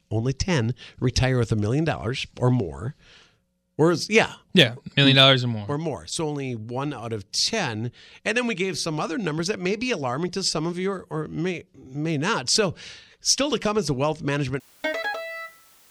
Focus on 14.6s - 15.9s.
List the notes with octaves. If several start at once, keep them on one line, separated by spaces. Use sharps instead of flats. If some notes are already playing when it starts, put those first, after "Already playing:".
D#4
E5
G#5
E5